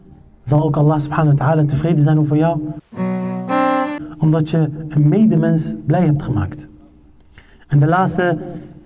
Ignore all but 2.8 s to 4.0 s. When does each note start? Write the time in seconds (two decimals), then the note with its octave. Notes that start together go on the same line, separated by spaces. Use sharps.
2.93 B2 F#3
3.49 C4 D4